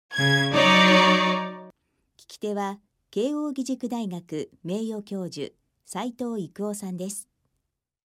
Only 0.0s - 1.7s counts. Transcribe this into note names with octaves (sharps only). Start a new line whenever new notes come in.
C#3 G#6
F#3 D#4 C#5 D5